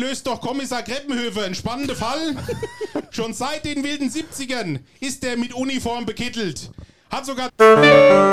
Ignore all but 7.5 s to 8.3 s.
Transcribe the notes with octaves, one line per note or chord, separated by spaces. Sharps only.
A3
D3
D5
D4 C#5
G3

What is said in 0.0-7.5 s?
löst doch Kommissar Kreppenhöfer einen spannenden Fall. Schon seit den wilden 70ern ist er mit Uniform bekittelt. Hat sogar